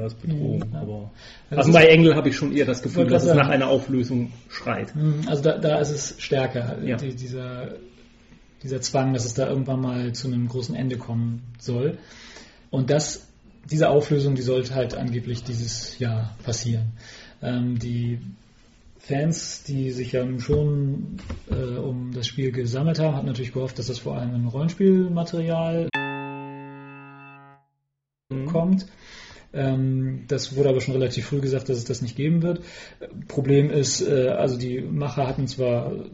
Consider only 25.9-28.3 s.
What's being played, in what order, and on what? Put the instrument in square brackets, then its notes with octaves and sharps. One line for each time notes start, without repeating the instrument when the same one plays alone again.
[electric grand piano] C#3 [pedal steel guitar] A5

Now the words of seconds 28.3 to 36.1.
Mhm. kommt. Ähm, das wurde aber schon relativ früh gesagt, dass es das nicht geben wird. Problem ist, äh, also die Macher hatten zwar